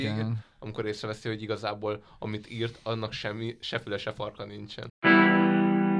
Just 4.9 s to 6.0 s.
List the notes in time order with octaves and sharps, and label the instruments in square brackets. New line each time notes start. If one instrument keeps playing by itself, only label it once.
[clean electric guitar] E3 G3 B3 [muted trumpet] E4